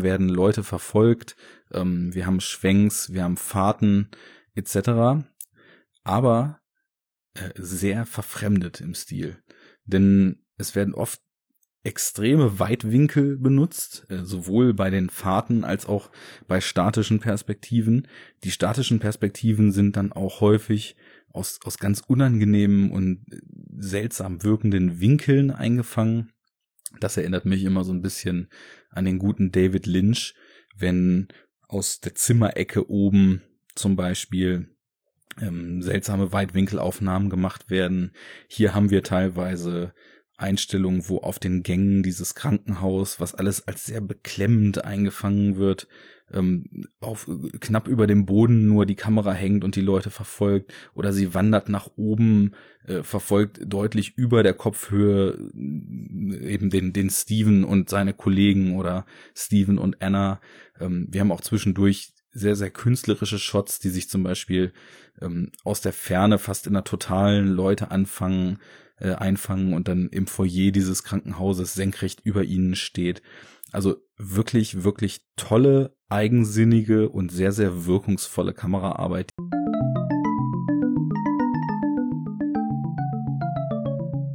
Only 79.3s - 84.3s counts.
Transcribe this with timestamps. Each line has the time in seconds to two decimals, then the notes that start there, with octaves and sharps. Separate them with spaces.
79.39 F3
79.52 D4 F5
79.67 A3
79.74 E5
79.81 C3
79.96 F3 D#5
80.10 D4 A5
80.25 A3 B5
80.38 C3
80.53 F3
80.68 D4
80.82 B3
80.96 D#3
81.11 G#3 A#5
81.26 D4 B5
81.40 B3 A#5
81.54 D#3 A5
81.63 A#5
81.69 G#3 A5
81.83 D4
81.97 B3
82.12 D#3
82.27 G#3
82.41 D4
82.55 A3 G5
82.70 C#3
82.84 E3
82.98 C#3 F#5
83.13 A3
83.27 C#3
83.41 E3 F5
83.56 C#3 E5
83.71 A3 D5
83.85 C#3 C#5
83.99 E3
84.14 C#3